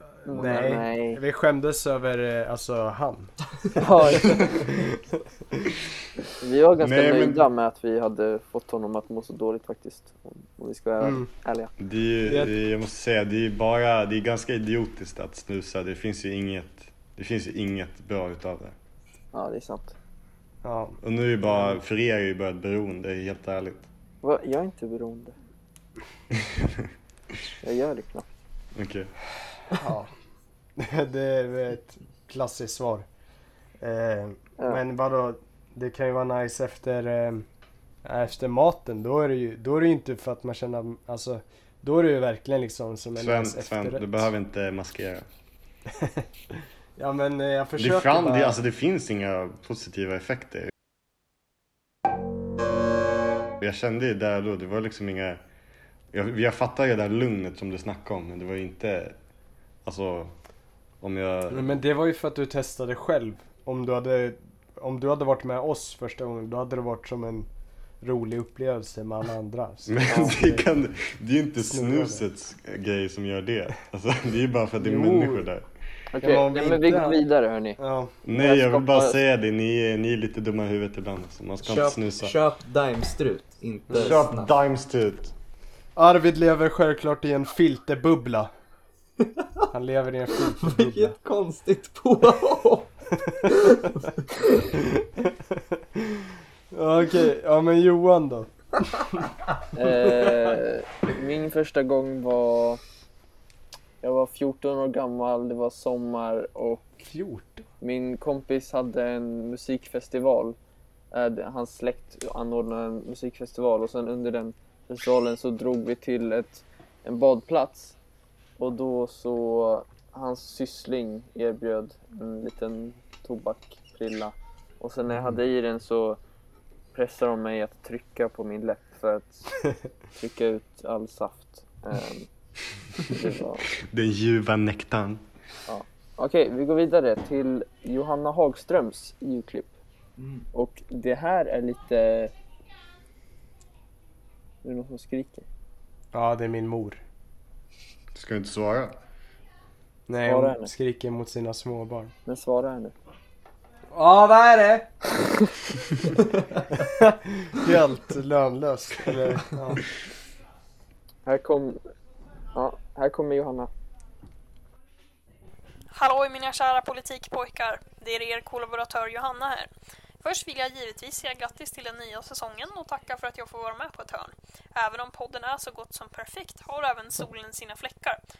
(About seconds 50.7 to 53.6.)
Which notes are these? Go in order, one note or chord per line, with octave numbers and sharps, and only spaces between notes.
F#1 G5
A#2 C#4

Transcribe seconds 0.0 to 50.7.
Nej. Nej. Vi skämdes över, eh, alltså han. Ja, vi var ganska Nej, men- nöjda med att vi hade fått honom att må så dåligt faktiskt. Om, vi ska vara Mm. ärliga. Det är det är, jag måste säga, det är bara, det är ganska idiotiskt att snusa. Det finns ju inget, det finns ju inget bra utav det. Ja, det är sant. Ja. Och nu är det bara, för er är ju bara ett beroende, helt ärligt. Va? Jag är inte beroende. Jag gör det knappt. Okej. ja. det är ett klassiskt svar. Eh, Ja. Men vadå, det kan ju vara nice efter, eh, efter maten. Då är det ju då är det inte för att man känner, alltså då är det ju verkligen liksom som en Sven, nice Sven, efterrätt. du behöver inte maskera. Ja men eh, jag Det, försöker fram, bara... det, alltså, det finns inga positiva effekter.